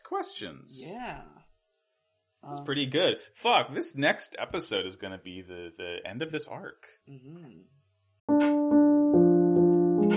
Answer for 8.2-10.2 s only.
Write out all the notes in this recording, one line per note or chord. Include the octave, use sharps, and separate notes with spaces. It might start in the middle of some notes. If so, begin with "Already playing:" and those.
D4
D4
F3
F3
G#3